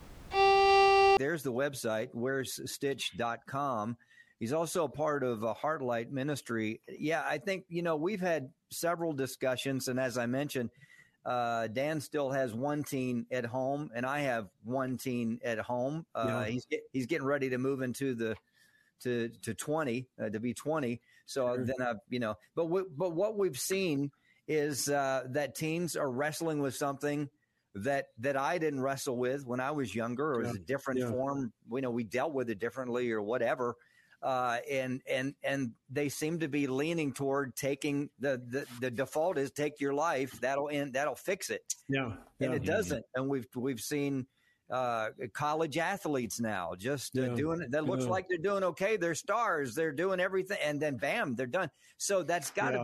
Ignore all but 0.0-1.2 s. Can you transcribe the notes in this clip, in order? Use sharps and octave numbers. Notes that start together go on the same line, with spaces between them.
G4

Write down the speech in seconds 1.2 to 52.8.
There's the website, where's stitch.com. He's also a part of a Heartlight Ministry. Yeah, I think, you know, we've had several discussions. And as I mentioned, uh, Dan still has one teen at home, and I have one teen at home. Uh, yeah. He's he's getting ready to move into the to to twenty uh, to be twenty. So sure. then I, you know, but we, but what we've seen is uh, that teens are wrestling with something that that I didn't wrestle with when I was younger, or yeah. was a different yeah. form. You know, we dealt with it differently, or whatever uh, and and and they seem to be leaning toward taking the, the the default is take your life that'll end that'll fix it. Yeah, and it doesn't. And we've we've seen uh, college athletes now just uh, yeah. doing that looks yeah. like they're doing okay. They're stars. They're doing everything, and then bam, they're done. So that's got to yeah.